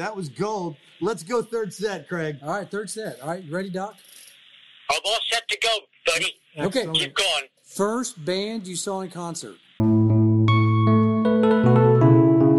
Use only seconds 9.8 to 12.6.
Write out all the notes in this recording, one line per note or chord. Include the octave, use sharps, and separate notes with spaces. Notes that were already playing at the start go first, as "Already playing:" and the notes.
Already playing: A2
A2
A2 C#6
A3
A3 B4
A4
B4
B2 F#4
A4
C#3 E4
C#3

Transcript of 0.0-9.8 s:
that was gold. Let's go third set, Craig. All right, third set. All right, you ready, Doc? I'm all set to go, buddy. Okay. Keep going. First band you saw in concert.